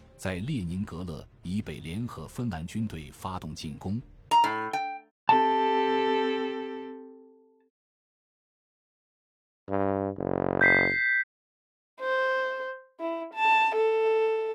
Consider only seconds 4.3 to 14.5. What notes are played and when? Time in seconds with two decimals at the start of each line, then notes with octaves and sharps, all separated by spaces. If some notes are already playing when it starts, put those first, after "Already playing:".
4.31 A#5
4.44 A2
4.73 G5
5.29 C4 G4 A4 A5
9.69 G2
10.17 F#1
10.61 G6 B6 C7
12.01 C5
13.00 E4
13.34 A5
13.75 A4